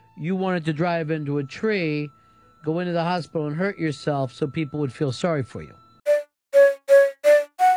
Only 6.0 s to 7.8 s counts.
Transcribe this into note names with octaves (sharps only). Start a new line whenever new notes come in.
D5
C#5
C#5
D5
F#5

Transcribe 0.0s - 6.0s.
you wanted to drive into a tree, go into the hospital and hurt yourself so people would feel sorry for you.